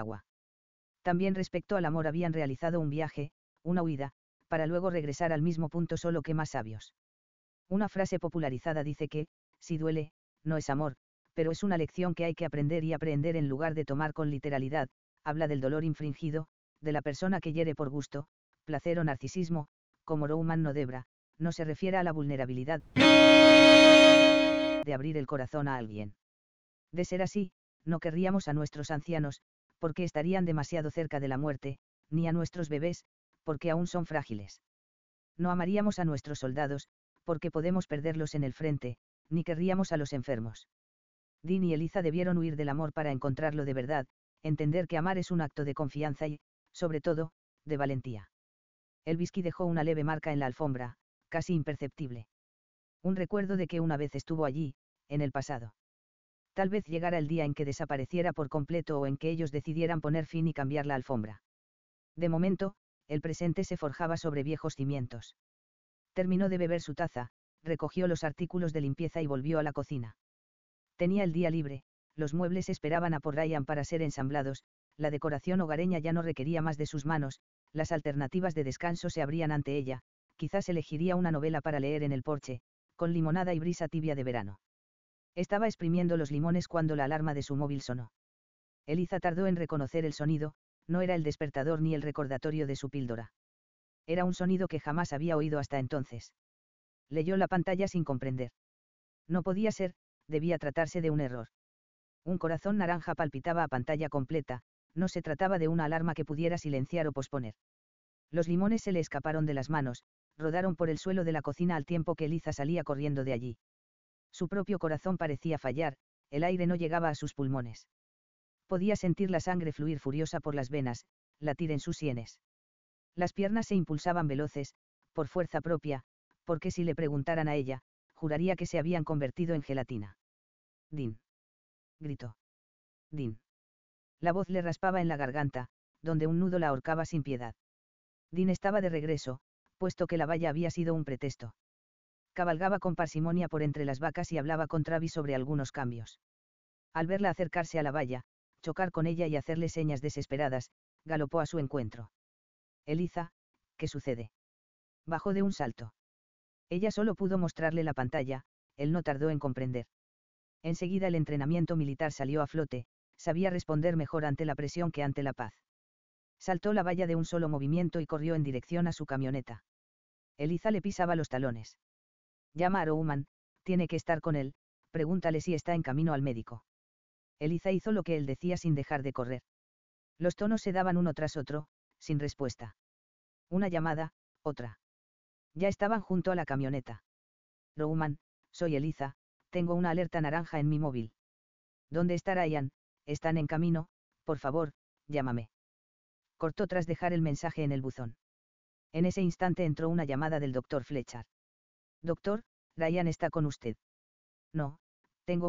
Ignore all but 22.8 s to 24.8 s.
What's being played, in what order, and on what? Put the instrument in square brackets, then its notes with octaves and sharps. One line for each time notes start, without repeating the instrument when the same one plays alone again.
[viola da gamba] C#4 D#4 D#5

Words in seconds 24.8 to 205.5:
de abrir el corazón a alguien. De ser así, no querríamos a nuestros ancianos, porque estarían demasiado cerca de la muerte, ni a nuestros bebés, porque aún son frágiles. No amaríamos a nuestros soldados, porque podemos perderlos en el frente, ni querríamos a los enfermos. Dean y Eliza debieron huir del amor para encontrarlo de verdad, entender que amar es un acto de confianza y, sobre todo, de valentía. El whisky dejó una leve marca en la alfombra, casi imperceptible. Un recuerdo de que una vez estuvo allí, en el pasado. Tal vez llegara el día en que desapareciera por completo o en que ellos decidieran poner fin y cambiar la alfombra. De momento, el presente se forjaba sobre viejos cimientos. Terminó de beber su taza, recogió los artículos de limpieza y volvió a la cocina. Tenía el día libre, los muebles esperaban a por Ryan para ser ensamblados, la decoración hogareña ya no requería más de sus manos, las alternativas de descanso se abrían ante ella, quizás elegiría una novela para leer en el porche, con limonada y brisa tibia de verano. Estaba exprimiendo los limones cuando la alarma de su móvil sonó. Eliza tardó en reconocer el sonido, no era el despertador ni el recordatorio de su píldora. Era un sonido que jamás había oído hasta entonces. Leyó la pantalla sin comprender. No podía ser, debía tratarse de un error. Un corazón naranja palpitaba a pantalla completa, no se trataba de una alarma que pudiera silenciar o posponer. Los limones se le escaparon de las manos, rodaron por el suelo de la cocina al tiempo que Eliza salía corriendo de allí. Su propio corazón parecía fallar, el aire no llegaba a sus pulmones. Podía sentir la sangre fluir furiosa por las venas, latir en sus sienes. Las piernas se impulsaban veloces, por fuerza propia, porque si le preguntaran a ella, juraría que se habían convertido en gelatina. Din. Gritó. Din. La voz le raspaba en la garganta, donde un nudo la ahorcaba sin piedad. Din estaba de regreso, puesto que la valla había sido un pretexto cabalgaba con parsimonia por entre las vacas y hablaba con Travis sobre algunos cambios. Al verla acercarse a la valla, chocar con ella y hacerle señas desesperadas, galopó a su encuentro. Eliza, ¿qué sucede? Bajó de un salto. Ella solo pudo mostrarle la pantalla, él no tardó en comprender. Enseguida el entrenamiento militar salió a flote, sabía responder mejor ante la presión que ante la paz. Saltó la valla de un solo movimiento y corrió en dirección a su camioneta. Eliza le pisaba los talones. Llama a Rouman, tiene que estar con él, pregúntale si está en camino al médico. Eliza hizo lo que él decía sin dejar de correr. Los tonos se daban uno tras otro, sin respuesta. Una llamada, otra. Ya estaban junto a la camioneta. Rouman, soy Eliza, tengo una alerta naranja en mi móvil. ¿Dónde está Ryan? Están en camino, por favor, llámame. Cortó tras dejar el mensaje en el buzón. En ese instante entró una llamada del doctor Fletcher. Doctor, Ryan está con usted. No, tengo